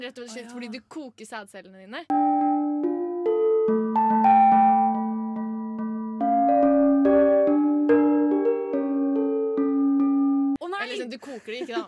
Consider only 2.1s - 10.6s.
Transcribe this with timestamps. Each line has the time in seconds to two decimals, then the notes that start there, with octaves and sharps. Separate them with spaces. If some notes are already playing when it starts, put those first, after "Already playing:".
Already playing: D4 G5
2.41 D4
2.84 F4
3.26 A4
3.68 A3
3.96 A5
4.10 A3
4.24 G5
4.52 A3
4.95 A3
5.36 A3
5.79 A3
6.21 C#4 F5
6.49 D5
6.63 C#4
7.05 G4 D5
7.47 D4
7.89 D4 A#4
8.31 G4
8.45 A#4
8.73 C#4 C#5
9.16 A4
9.57 C#4
10.00 C#4